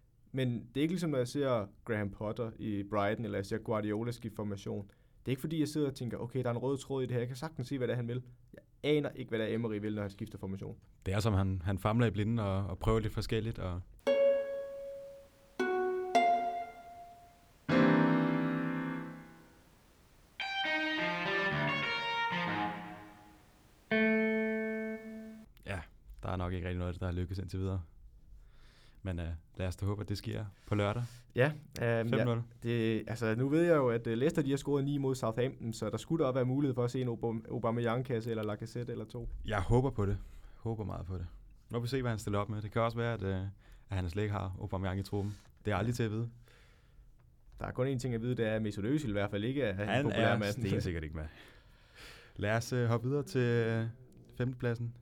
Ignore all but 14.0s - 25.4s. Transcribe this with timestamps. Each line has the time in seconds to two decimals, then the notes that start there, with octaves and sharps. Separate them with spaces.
14.07 C#5
15.59 F#4
16.15 F5
17.69 D#3 E3 G3 A#3 C4 D4
20.41 G5
20.66 D#4
20.98 F3
21.25 G3
21.51 D2
21.69 C#5
21.83 A#4
22.32 F3
22.47 G#2
23.91 A3